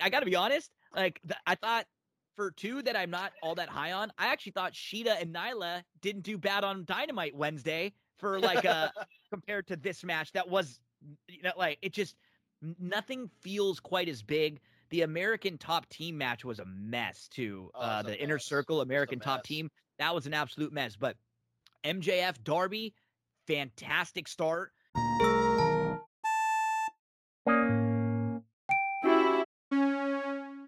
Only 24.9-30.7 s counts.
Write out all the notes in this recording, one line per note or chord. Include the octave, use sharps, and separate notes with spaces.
D2 A#2 A#5
C2 G3 A3 G#4 A#4 E6
E1 B1 D#3 A5
A5
A#3 C#4 D5 D#6
A2
G5 D7
C#4 E4 F#4 G4
C#4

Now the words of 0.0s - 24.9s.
I got to be honest, like th- I thought for two that I'm not all that high on, I actually thought Shida and Nyla didn't do bad on Dynamite Wednesday for like uh compared to this match that was you know like it just nothing feels quite as big. The American top team match was a mess too. Oh, uh, the inner circle American top team that was an absolute mess. But MJF Darby, fantastic start.